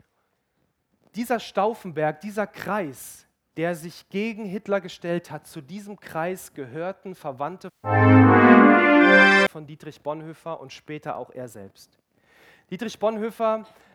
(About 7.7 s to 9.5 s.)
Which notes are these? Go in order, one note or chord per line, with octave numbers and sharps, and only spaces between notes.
G#2 C4 A4
G#3 A#3 B3 F#4
D4 F4
G3 C5 G5 G6 A6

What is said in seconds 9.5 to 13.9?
von Dietrich Bonhoeffer und später auch er selbst. Dietrich Bonhoeffer